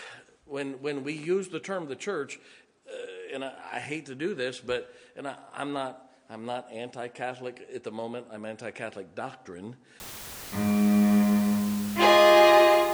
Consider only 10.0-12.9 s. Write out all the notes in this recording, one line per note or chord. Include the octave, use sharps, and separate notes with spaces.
G#2
F4 G4 G#4 D#5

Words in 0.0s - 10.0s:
when when we use the term the church, uh, and I, I, hate to do this, but and I, I'm not I'm not anti-Catholic at the moment. I'm anti-Catholic doctrine,